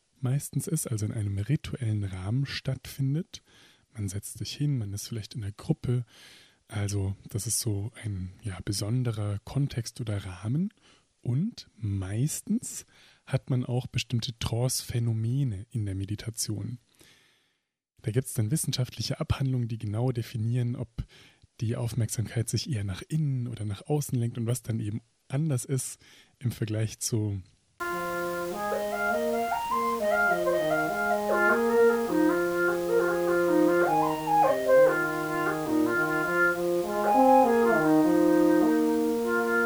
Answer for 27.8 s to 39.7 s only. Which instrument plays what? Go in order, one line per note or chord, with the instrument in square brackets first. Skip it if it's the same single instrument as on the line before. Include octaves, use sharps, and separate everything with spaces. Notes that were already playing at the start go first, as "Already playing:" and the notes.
Already playing: [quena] F4
[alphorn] F3
[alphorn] G#3 [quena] G#4
[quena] D#5
F5
[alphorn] A#3 [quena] D#5
[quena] F5
A#5
[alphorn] A#3 [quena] C6
[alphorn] G#3 [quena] D#5
[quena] F5
[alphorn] F3 [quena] D#5
[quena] C5
D#5
[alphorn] D#3
[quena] F5
[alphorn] G#3 [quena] F5
[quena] D#5
F4
[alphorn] A#3 [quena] G#4
[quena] A#4
[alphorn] A#3
[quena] G#4
[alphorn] F3 [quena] D#4
[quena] F4
F4
G#4
A#4
F4
G#4
F4
D#4
F4
F5
[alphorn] D#3 [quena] G#5
[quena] C6
A#5
[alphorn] D#3
[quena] G#5
C5
[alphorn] C3 [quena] D#5
[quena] C5
[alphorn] D#3
[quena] F4
F4
F4
G#4
[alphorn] A#2 [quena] D#4
[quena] F4
[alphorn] D#3
[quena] F4
[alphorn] F3 [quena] F4
[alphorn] F3
[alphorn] G#3 [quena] F4
[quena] G#5
[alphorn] C4
[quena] G#5
[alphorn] A#3 [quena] G#4
[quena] F4
[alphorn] D#3
[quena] D#4
[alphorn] F3
A#3
[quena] F4
F4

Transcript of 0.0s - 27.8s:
meistens ist, also in einem rituellen Rahmen stattfindet. Man setzt sich hin, man ist vielleicht in einer Gruppe. Also das ist so ein ja, besonderer Kontext oder Rahmen. Und meistens hat man auch bestimmte Trance-Phänomene in der Meditation. Da gibt es dann wissenschaftliche Abhandlungen, die genau definieren, ob die Aufmerksamkeit sich eher nach innen oder nach außen lenkt und was dann eben anders ist im Vergleich zu